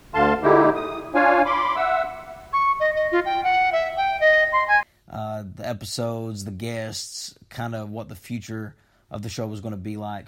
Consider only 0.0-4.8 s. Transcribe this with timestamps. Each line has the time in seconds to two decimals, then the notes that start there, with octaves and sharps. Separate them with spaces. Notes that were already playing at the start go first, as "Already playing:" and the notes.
0.14 D2 D3 F5 A5 C6
0.43 A#2 D3 G#3 D#4 E4 G4
0.75 D#6
1.15 D4 F4 C#5 F5 G#5
1.45 B5 C6 D6
1.76 E5 F#5 E6
2.53 C#6
2.80 D#5
2.96 D#5
3.12 F4
3.25 G5
3.44 F#5
3.73 E5
3.97 G5
4.20 D#5
4.53 C6
4.68 G#5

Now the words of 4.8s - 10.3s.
uh, the episodes, the guests, kind of what the future of the show was going to be like.